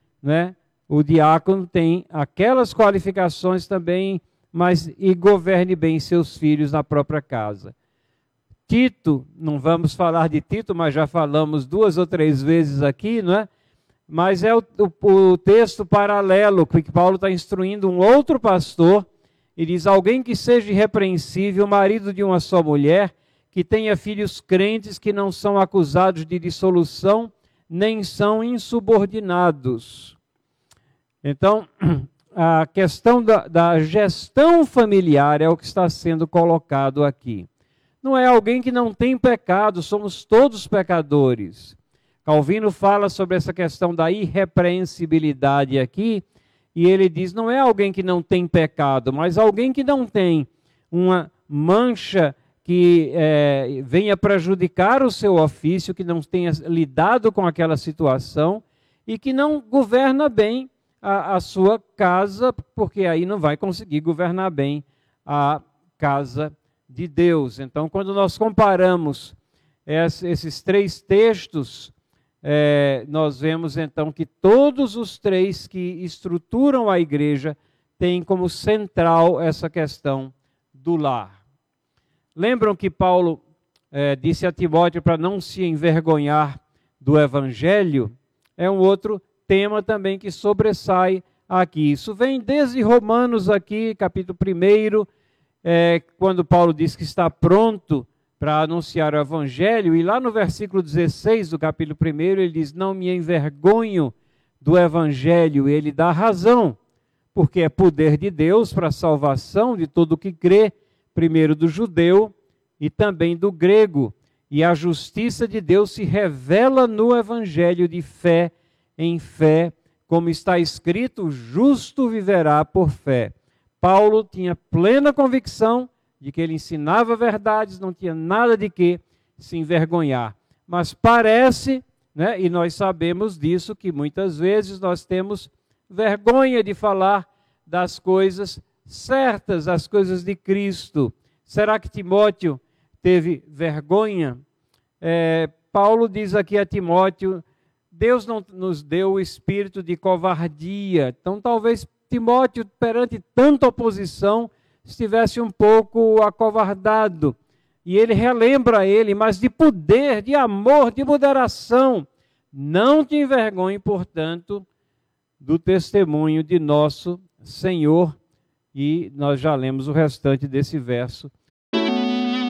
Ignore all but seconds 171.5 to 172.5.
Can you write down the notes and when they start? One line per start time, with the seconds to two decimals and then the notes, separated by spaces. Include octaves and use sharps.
171.73 A3 C#4 E4 F#4
171.88 B3